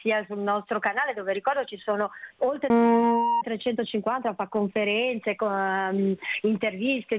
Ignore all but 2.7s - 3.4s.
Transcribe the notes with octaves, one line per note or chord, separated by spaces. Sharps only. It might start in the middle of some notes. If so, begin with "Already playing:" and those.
Already playing: A#3
A#5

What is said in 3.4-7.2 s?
350 fa conferenze, con, um, interviste,